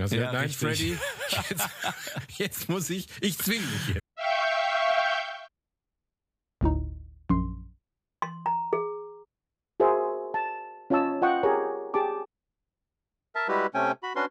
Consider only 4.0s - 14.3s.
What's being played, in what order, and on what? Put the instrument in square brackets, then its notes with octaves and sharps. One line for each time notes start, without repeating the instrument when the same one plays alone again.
[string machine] E5 F5 G5 C#6 G6
[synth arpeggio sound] G1 D2 A2 D#4
A#1 F#2 C6
[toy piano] C6
A#5
G#4
[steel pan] F#4 G#4 A#4 C5 E5
A5
C#4 F4 C#5 D#5 A5 E6
F4 D#5 F#5 G5 C#6
G4 G#4 A#4 C#5 A#5
G4 G#4 A5 D6
[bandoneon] A#4 E5 A5
G3 G#3 E4 F#4 G4 B4
C3 A3 C#4 G5 G#5
F#4 B5
C#4 D4 F#4 B4 C6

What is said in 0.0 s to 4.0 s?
Also, ja, nein, Freddy, jetzt, jetzt, muss ich, ich zwing mich jetzt.